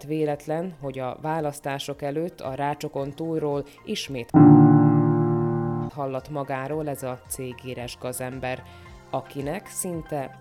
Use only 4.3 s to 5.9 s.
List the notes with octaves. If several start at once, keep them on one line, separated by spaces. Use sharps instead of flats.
A#2 D3 D#3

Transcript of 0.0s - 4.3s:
véletlen, hogy a választások előtt a rácsokon túlról ismét